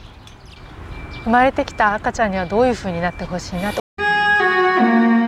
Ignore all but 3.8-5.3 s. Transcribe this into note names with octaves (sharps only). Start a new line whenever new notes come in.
G#4
F#4
A#3